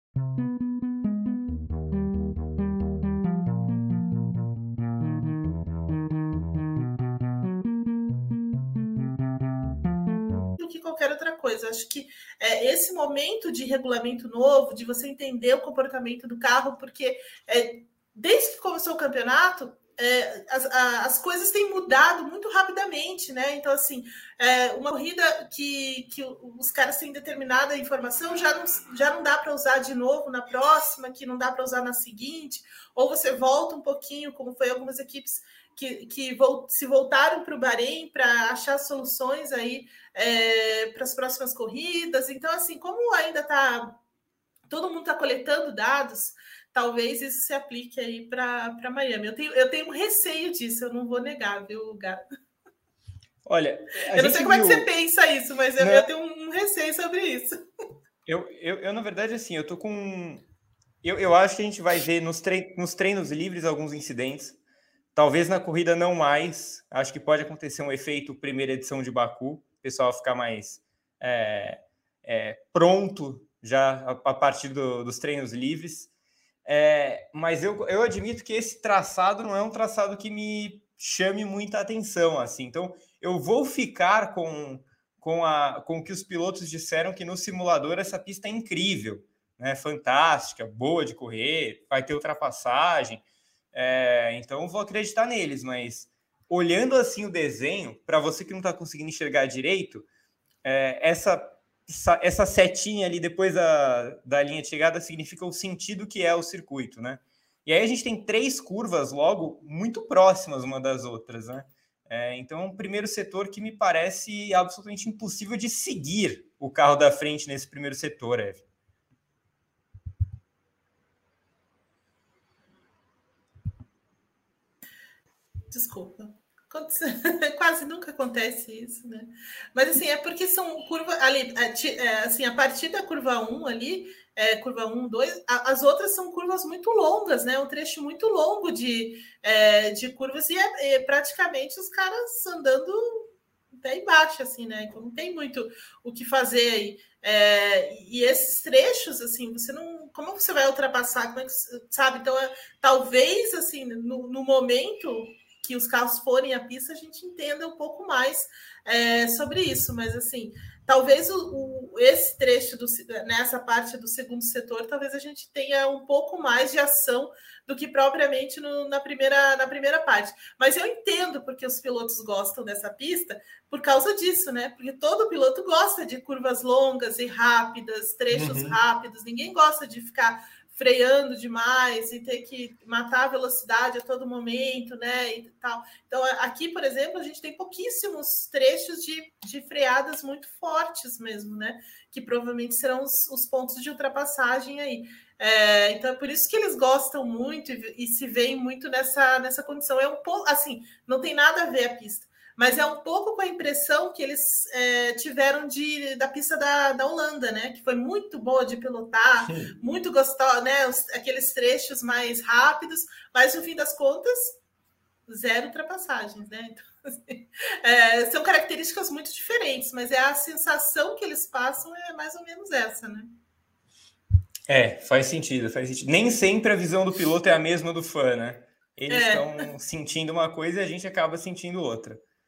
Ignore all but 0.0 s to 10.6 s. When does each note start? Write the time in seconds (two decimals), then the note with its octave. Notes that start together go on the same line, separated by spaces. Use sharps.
0.16 C3
0.38 B3
0.60 B3
0.82 B3
1.04 G#3
1.26 B3
1.48 D#2
1.70 D#2
1.92 G3
2.14 D#2
2.36 D#2
2.58 G3
2.80 D#2
3.03 G3
3.24 F3
3.46 A#2
3.68 A#3
3.90 F3
4.12 A#2
4.34 A#2
4.56 A#2
4.78 A#2
5.01 D#3
5.23 D#3
5.44 E2
5.66 E2
5.89 D#3
6.10 D#3
6.33 E2
6.54 D#3
6.76 B2
6.99 B2
7.20 B2
7.43 F#3
7.65 A#3
7.86 A#3
8.09 B2
8.31 A#3
8.53 C3
8.75 A3
8.96 C3
9.19 C3
9.40 C3
9.63 D2
9.84 F3
10.07 A3
10.29 F#2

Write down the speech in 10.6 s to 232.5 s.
do que qualquer outra coisa. Acho que é, esse momento de regulamento novo, de você entender o comportamento do carro, porque é, desde que começou o campeonato, é, as, as, coisas têm mudado muito rapidamente, né? Então, assim, é, uma corrida que, que os caras têm determinada informação já não, já não dá para usar de novo na próxima, que não dá para usar na seguinte, ou você volta um pouquinho, como foi algumas equipes que, que se voltaram para o Bahrein para achar soluções aí é, para as próximas corridas. Então, assim, como ainda está. Todo mundo está coletando dados, talvez isso se aplique aí para Miami. Eu tenho, eu tenho um receio disso, eu não vou negar, viu, Gato? Olha, eu não sei como viu... é que você pensa isso, mas eu, eu tenho um receio sobre isso. Eu, eu, eu, na verdade, assim, eu tô com. Eu, eu acho que a gente vai ver nos, tre... nos treinos livres alguns incidentes. Talvez na corrida não mais. Acho que pode acontecer um efeito primeira edição de Baku, o pessoal ficar mais é, é, pronto já a, a partir do, dos treinos livres. É, mas eu, eu admito que esse traçado não é um traçado que me chame muita atenção, assim. Então, eu vou ficar com, com, a, com o que os pilotos disseram que no simulador essa pista é incrível. né, fantástica, boa de correr, vai ter ultrapassagem. É, então vou acreditar neles, mas olhando assim o desenho, para você que não está conseguindo enxergar direito, é, essa, essa, setinha ali depois da, da linha de chegada significa o sentido que é o circuito, né? E aí a gente tem três curvas logo muito próximas uma das outras, né? É, então, o primeiro setor que me parece absolutamente impossível de seguir o carro da frente nesse primeiro setor, Eve. Desculpa. Quase nunca acontece isso, né? Mas assim, é porque são curvas ali, é, é, assim, a partir da curva 1 ali, é, curva 1, 2, as outras são curvas muito longas, né? Um trecho muito longo de, é, de curvas e é, praticamente os caras andando pé embaixo, assim, né? Então não tem muito o que fazer aí. É, e esses trechos, assim, você não. Como você vai ultrapassar? Como que, sabe? Então, talvez, assim, no, no momento que os carros forem à pista, a gente entenda um pouco mais é, sobre isso. Mas, assim, talvez o, o, esse trecho, do, nessa parte do segundo setor, talvez a gente tenha um pouco mais de ação do que propriamente no, na, primeira, na primeira parte. Mas eu entendo porque os pilotos gostam dessa pista por causa disso, né? Porque todo piloto gosta de curvas longas e rápidas, trechos uhum. rápidos, ninguém gosta de ficar freando demais e ter que matar a velocidade a todo momento, né? E tal. Então, aqui, por exemplo, a gente tem pouquíssimos trechos de, de freadas muito fortes mesmo, né? Que provavelmente serão os, os pontos de ultrapassagem aí. É, então é por isso que eles gostam muito e, e se veem muito nessa, nessa condição. É um pouco assim, não tem nada a ver a pista mas é um pouco com a impressão que eles é, tiveram de, da pista da, da Holanda, né? Que foi muito boa de pilotar, Sim. muito gostosa, né? Os, aqueles trechos mais rápidos, mas no fim das contas, zero ultrapassagens, né? Então, assim, é, são características muito diferentes, mas é a sensação que eles passam é mais ou menos essa, né? É, faz sentido, faz sentido. Nem sempre a visão do piloto é a mesma do fã, né? Eles estão é. sentindo uma coisa e a gente acaba sentindo outra.